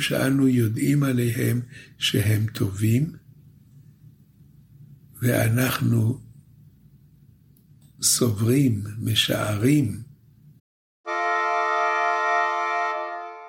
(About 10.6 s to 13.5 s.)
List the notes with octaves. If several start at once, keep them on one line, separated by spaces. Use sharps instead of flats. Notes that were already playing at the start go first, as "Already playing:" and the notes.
F4 A4 D#5 F5 D6